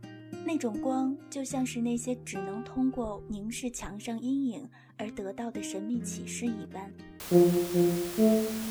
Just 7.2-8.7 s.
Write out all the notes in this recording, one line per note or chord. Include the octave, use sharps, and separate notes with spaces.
F3
F3
A3